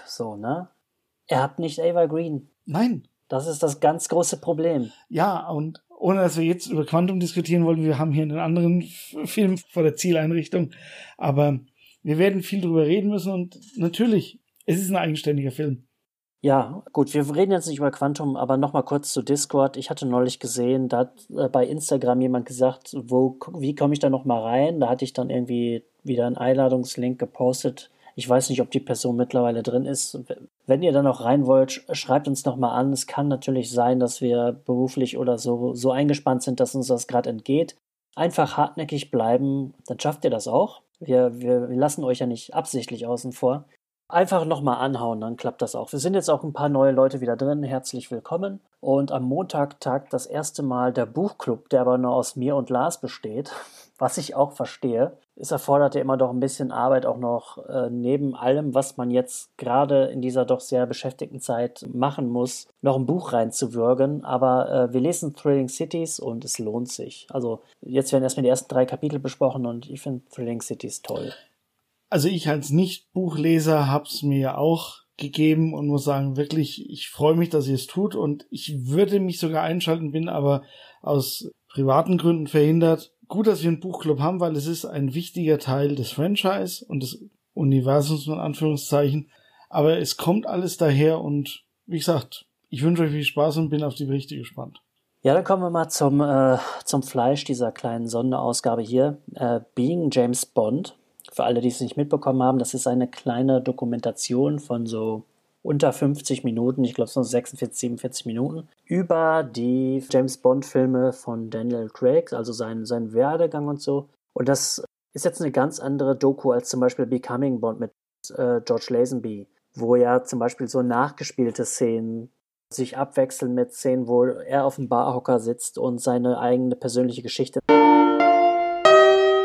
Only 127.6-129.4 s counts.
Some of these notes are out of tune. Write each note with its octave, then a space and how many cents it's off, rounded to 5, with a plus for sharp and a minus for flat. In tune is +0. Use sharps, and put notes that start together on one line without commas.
D4 +0 F4 +10 A#4 -45
F4 +0 F5 -20
G4 -30 D#5 +20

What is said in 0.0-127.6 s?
so, ne? Er hat nicht Ava Green. Nein. Das ist das ganz große Problem. Ja, und ohne dass wir jetzt über Quantum diskutieren wollen, wir haben hier einen anderen Film vor der Zieleinrichtung, aber wir werden viel drüber reden müssen und natürlich, es ist ein eigenständiger Film. Ja, gut, wir reden jetzt nicht über Quantum, aber nochmal kurz zu Discord. Ich hatte neulich gesehen, da hat äh, bei Instagram jemand gesagt, wo, wie komme ich da nochmal rein? Da hatte ich dann irgendwie wieder einen Einladungslink gepostet. Ich weiß nicht, ob die Person mittlerweile drin ist. Wenn ihr da noch rein wollt, schreibt uns nochmal an. Es kann natürlich sein, dass wir beruflich oder so, so eingespannt sind, dass uns das gerade entgeht. Einfach hartnäckig bleiben, dann schafft ihr das auch. Wir, wir, wir lassen euch ja nicht absichtlich außen vor einfach nochmal anhauen, dann klappt das auch. Wir sind jetzt auch ein paar neue Leute wieder drin. Herzlich willkommen. Und am Montag tagt das erste Mal der Buchclub, der aber nur aus mir und Lars besteht, was ich auch verstehe. Es erfordert ja immer doch ein bisschen Arbeit, auch noch äh, neben allem, was man jetzt gerade in dieser doch sehr beschäftigten Zeit machen muss, noch ein Buch reinzuwürgen. Aber äh, wir lesen Thrilling Cities und es lohnt sich. Also jetzt werden erstmal die ersten drei Kapitel besprochen und ich finde Thrilling Cities toll also ich als Nicht-Buchleser hab's mir auch gegeben und muss sagen, wirklich, ich freue mich, dass ihr es tut und ich würde mich sogar einschalten, bin aber aus privaten Gründen verhindert. Gut, dass wir einen Buchclub haben, weil es ist ein wichtiger Teil des Franchise und des Universums in Anführungszeichen. Aber es kommt alles daher und wie gesagt, ich wünsche euch viel Spaß und bin auf die Berichte gespannt. Ja, dann kommen wir mal zum, äh, zum Fleisch dieser kleinen Sonderausgabe hier. Äh, Being James Bond für alle, die es nicht mitbekommen haben, das ist eine kleine Dokumentation von so unter 50 Minuten, ich glaube so 46, 47 Minuten, über die James Bond-Filme von Daniel Craig, also sein, sein Werdegang und so. Und das ist jetzt eine ganz andere Doku als zum Beispiel Becoming Bond mit äh, George Lazenby, wo ja zum Beispiel so nachgespielte Szenen sich abwechseln mit Szenen, wo er auf dem Barhocker sitzt und seine eigene persönliche Geschichte